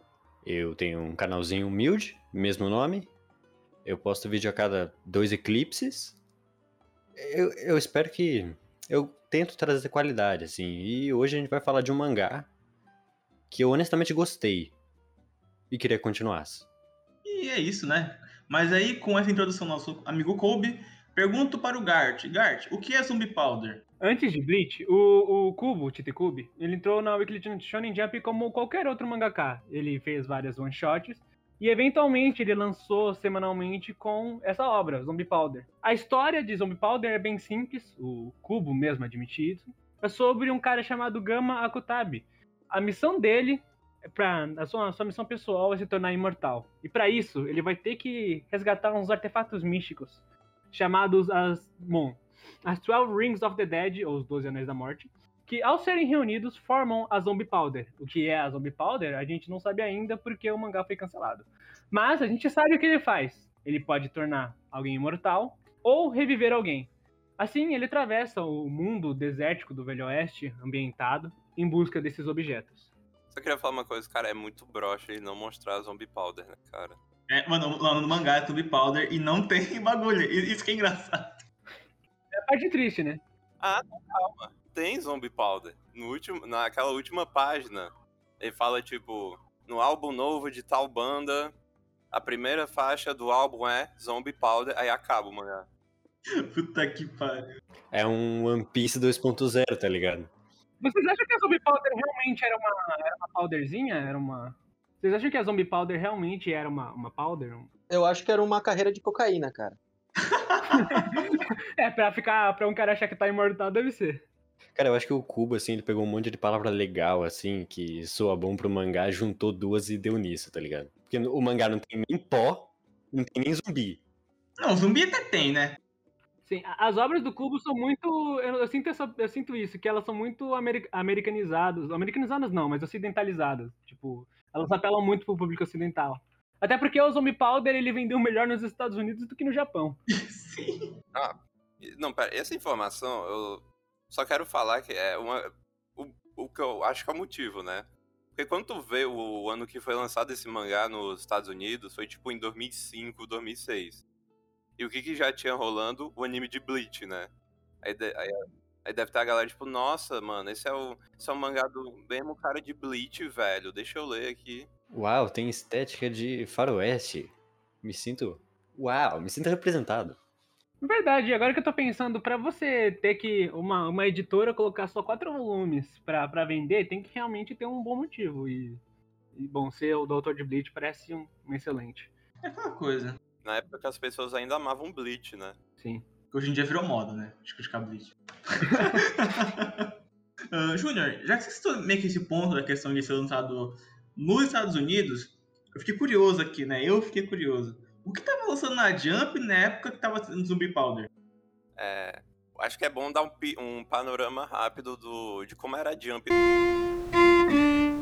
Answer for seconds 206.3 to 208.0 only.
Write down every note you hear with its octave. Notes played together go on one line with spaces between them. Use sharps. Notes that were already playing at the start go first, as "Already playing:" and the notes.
Already playing: F4
F4
D4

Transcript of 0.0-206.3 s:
Eu tenho um canalzinho humilde, mesmo nome. Eu posto vídeo a cada dois eclipses. Eu, eu espero que eu tento trazer qualidade, assim. E hoje a gente vai falar de um mangá que eu honestamente gostei e queria que continuasse. E é isso, né? Mas aí, com essa introdução do nosso amigo Kobe, pergunto para o Gart. Gart, o que é Zombie Powder? Antes de Bleach, o, o Kubo, o Tite Kubi, ele entrou na Weekly Shonen Jump como qualquer outro mangaka. Ele fez várias one-shots e eventualmente ele lançou semanalmente com essa obra, Zombie Powder. A história de Zombie Powder é bem simples, o Cubo mesmo admitido. É sobre um cara chamado Gama Akutabi. A missão dele, é pra, a, sua, a sua missão pessoal é se tornar imortal. E para isso, ele vai ter que resgatar uns artefatos místicos, chamados as, bom, as 12 Rings of the Dead, ou os 12 Anéis da Morte, que ao serem reunidos formam a Zombie Powder. O que é a Zombie Powder, a gente não sabe ainda porque o mangá foi cancelado. Mas a gente sabe o que ele faz. Ele pode tornar alguém imortal ou reviver alguém. Assim, ele atravessa o mundo desértico do Velho Oeste, ambientado, em busca desses objetos. Só queria falar uma coisa, cara, é muito broxa e não mostrar a Zombie Powder, né, cara? É, mano, lá no mangá é Zombie Powder e não tem bagulho. Isso que é engraçado. É a parte triste, né? Ah, não, calma tem Zombie Powder. No último, naquela última página, ele fala, tipo, no álbum novo de tal banda, a primeira faixa do álbum é Zombie Powder, aí acaba o mangá. Puta que pariu. É um One Piece 2.0, tá ligado? Vocês acham que a Zombie Powder realmente era uma, era uma powderzinha? Era uma. Vocês acham que a Zombie Powder realmente era uma, uma powder? Eu acho que era uma carreira de cocaína, cara. é, pra ficar. Pra um cara achar que tá imortal, deve ser. Cara, eu acho que o Cubo, assim, ele pegou um monte de palavra legal, assim, que soa bom pro mangá, juntou duas e deu nisso, tá ligado? Porque o mangá não tem nem pó, não tem nem zumbi. Não, zumbi até tem, né? Sim, as obras do Cubo são muito. Eu, eu sinto, essa, eu sinto isso, que elas são muito amer, americanizadas. Americanizadas não, mas ocidentalizadas. Tipo, elas apelam muito pro público ocidental. Até porque o Zombie Powder ele vendeu melhor nos Estados Unidos do que no Japão. Sim. Ah, não, pera, essa informação eu só quero falar que é uma, o, o que eu acho que é o motivo, né? Porque quando tu vê o, o ano que foi lançado esse mangá nos Estados Unidos, foi tipo em 2005, 2006. E o que, que já tinha rolando? O anime de Bleach, né? Aí, aí, aí, deve ter a galera tipo, nossa, mano, esse é o, esse é o mangá do mesmo cara de Bleach, velho. Deixa eu ler aqui. Uau, tem estética de faroeste. Me sinto. Uau, me sinto representado. Verdade, agora que eu tô pensando, para você ter que uma, uma editora colocar só quatro volumes para vender, tem que realmente ter um bom motivo. E, e bom, ser o Doutor de Bleach parece um, um, excelente. É aquela coisa. Na época que as pessoas ainda amavam Bleach, né? Sim. Hoje em dia virou moda, né? Criticar Bleach. uh, Júnior, já que você citou meio que esse ponto da questão de ser lançado nos Estados Unidos, eu fiquei curioso aqui, né? Eu fiquei curioso. O que tava lançando na Jump na época que tava no Zumbi Powder? É. Acho que é bom dar um, um panorama rápido do, de como era a Jump